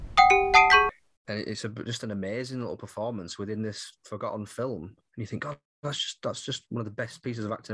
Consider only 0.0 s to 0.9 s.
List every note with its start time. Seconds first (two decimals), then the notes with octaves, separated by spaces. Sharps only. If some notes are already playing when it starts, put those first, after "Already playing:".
0.17 F#5 G5 D#6
0.30 G4 C#7
0.54 F#5 A5 D#6 C7 D7 D#7
0.70 G#4 C#6 G6 B6